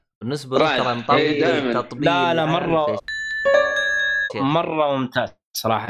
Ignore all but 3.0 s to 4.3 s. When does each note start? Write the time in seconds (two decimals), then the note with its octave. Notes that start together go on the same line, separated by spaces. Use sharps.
3.08 A6
3.31 A6
3.45 C#5
3.54 D5 G#6
3.76 G#6
4.00 G#6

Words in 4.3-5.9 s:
مرة ممتاز صراحة.